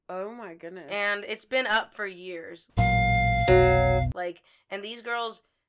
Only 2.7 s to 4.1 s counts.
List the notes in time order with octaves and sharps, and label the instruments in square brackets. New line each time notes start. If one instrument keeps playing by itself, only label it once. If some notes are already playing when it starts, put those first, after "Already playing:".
[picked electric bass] A1 A#2 F#3 [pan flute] F5
[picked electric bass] F1 B1 B2 [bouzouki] F#3